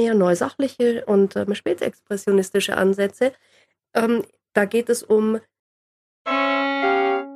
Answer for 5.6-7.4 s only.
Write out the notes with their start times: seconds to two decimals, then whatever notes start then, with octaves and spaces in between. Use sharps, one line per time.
6.27 C#4 C5 C#5 E5
6.83 B3 G4 C#5 F5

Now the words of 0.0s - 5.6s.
mehr neusachliche und ähm, spätexpressionistische Ansätze. Ähm, da geht es um